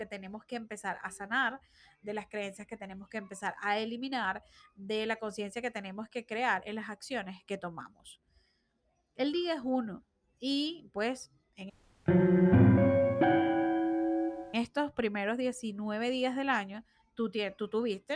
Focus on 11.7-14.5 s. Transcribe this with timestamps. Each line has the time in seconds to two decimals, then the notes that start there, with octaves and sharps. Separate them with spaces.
12.08 F3 F#3
12.52 G2 A#2 C4 F4 B4
12.77 C#5
13.21 E4 C#5 F#5 G5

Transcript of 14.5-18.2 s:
estos primeros 19 días del año, tú, tú tuviste